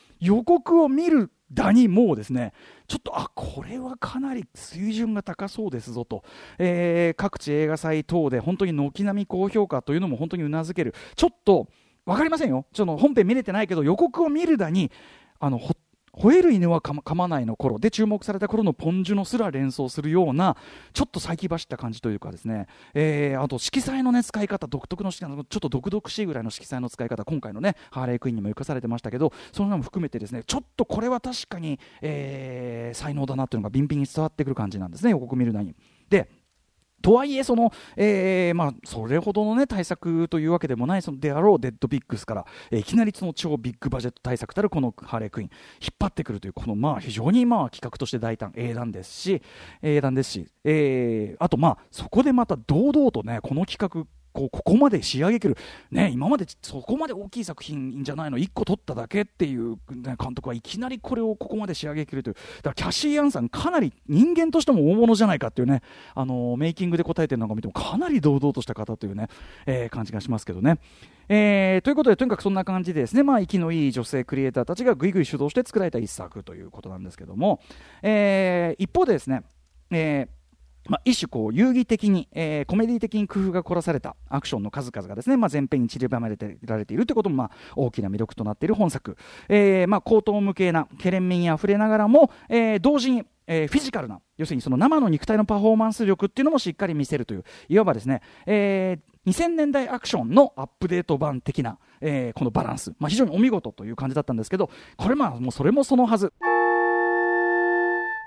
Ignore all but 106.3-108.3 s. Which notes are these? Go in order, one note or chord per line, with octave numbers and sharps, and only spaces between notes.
F4 A#4 G#5 A5 C#6